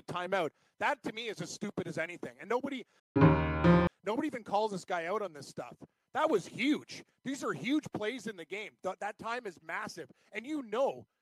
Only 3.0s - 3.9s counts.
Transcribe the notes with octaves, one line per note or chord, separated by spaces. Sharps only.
C#3
D#2 D#3
F3